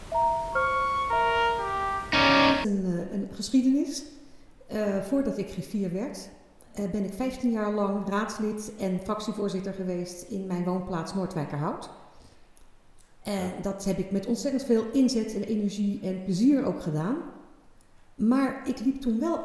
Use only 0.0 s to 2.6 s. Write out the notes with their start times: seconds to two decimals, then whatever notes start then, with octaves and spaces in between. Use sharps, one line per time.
0.12 E5 A#5
0.55 C5 C#6 F6
1.10 A#4 E5 A#5
1.59 G4
2.13 C#4 D#4 D5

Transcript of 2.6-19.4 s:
een, eh, een geschiedenis. Eh, voordat ik griffier werd, ben ik 15 jaar lang raadslid en fractievoorzitter geweest in mijn woonplaats Noordwijkerhout. En dat heb ik met ontzettend veel inzet en energie en plezier ook gedaan. Maar ik liep toen wel